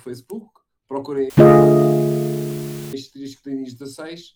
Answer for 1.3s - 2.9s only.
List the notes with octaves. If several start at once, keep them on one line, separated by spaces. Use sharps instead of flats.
D3 A3 F4 G#4 D#5